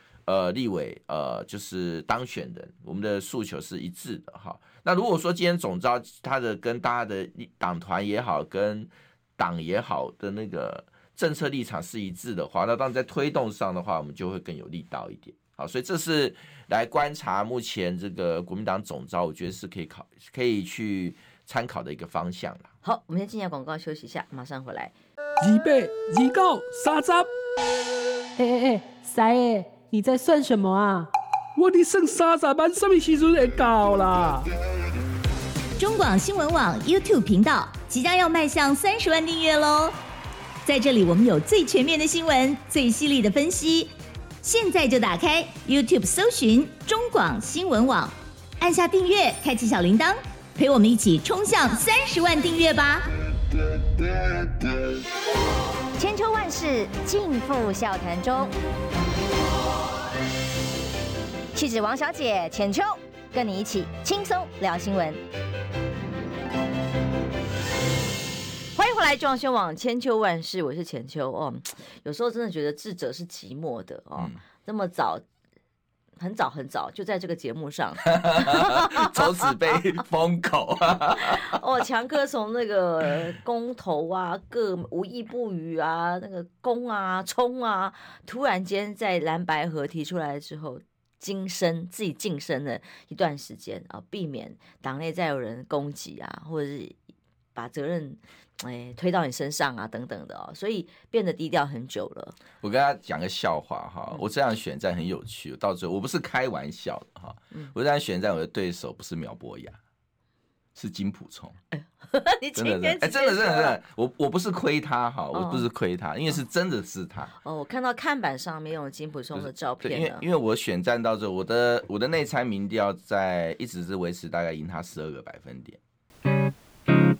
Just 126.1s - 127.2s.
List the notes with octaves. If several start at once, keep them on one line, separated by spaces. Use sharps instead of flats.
C#3 G3 C#4
C#3 F3 G#3 D#4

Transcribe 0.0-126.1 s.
呃立委呃，就是当选人，我们的诉求是一致的哈。那如果说今天总召他的跟大家的党团也好，跟党也好的那个政策立场是一致的话，那当然在推动上的话，我们就会更有力道一点。好，所以这是来观察目前这个国民党总召，我觉得是可以考，可以去。参考的一个方向了。好，我们先进下广告休息一下，马上回来。二八二九三十。哎哎哎，三爷，你在算什么啊？我的剩三十万，什么时阵会到啦？中广新闻网 YouTube 频道即将要迈向三十万订阅喽！在这里，我们有最全面的新闻，最犀利的分析。现在就打开 YouTube 搜寻中广新闻网，按下订阅，开启小铃铛。陪我们一起冲向三十万订阅吧！千秋万世尽付笑谈中。气质王小姐浅秋，跟你一起轻松聊新闻。欢迎回来，中央网千秋万世，我是浅秋哦。有时候真的觉得智者是寂寞的哦，这么早。很早很早就在这个节目上，从此被封口。哦，强哥从那个公投啊，各无意不语啊，那个攻啊、冲啊，突然间在蓝白河提出来之后，晋升自己晋升了一段时间啊，避免党内再有人攻击啊，或者是把责任。哎，推到你身上啊，等等的哦，所以变得低调很久了。我跟他讲个笑话哈，我这样选战很有趣，到最后我不是开玩笑的哈，我这样选战我的对手不是苗博雅，是金普聪。你今天哎，真的真的真的，我我不是亏他哈，我不是亏他，因为是真的是他。哦，我看到看板上面有金普聪的照片。因为因为我选战到最后，我的我的内参民调在一直是维持大概赢他十二个百分点。